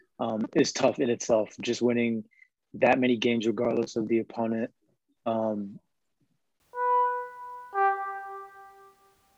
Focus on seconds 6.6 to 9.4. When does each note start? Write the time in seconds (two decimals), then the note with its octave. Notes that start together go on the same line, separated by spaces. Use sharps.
6.76 B4
7.75 G4